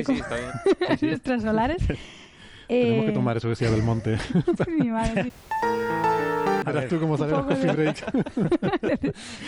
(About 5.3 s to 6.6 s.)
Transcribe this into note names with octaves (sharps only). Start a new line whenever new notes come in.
A5
A2 A#4 A#5
E3
A4 A5
D4
G3 G4 G5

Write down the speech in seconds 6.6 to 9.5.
Verás tú cómo sale poco coffee de- break. yo